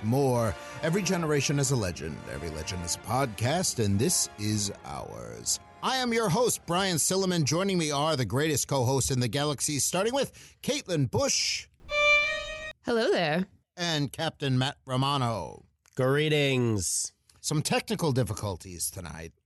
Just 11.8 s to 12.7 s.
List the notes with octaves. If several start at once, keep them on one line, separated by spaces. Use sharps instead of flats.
D5
D#5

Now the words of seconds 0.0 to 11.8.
more. Every generation is a legend, every legend is a podcast, and this is ours. I am your host, Brian Silliman. Joining me are the greatest co hosts in the galaxy, starting with Caitlin Busch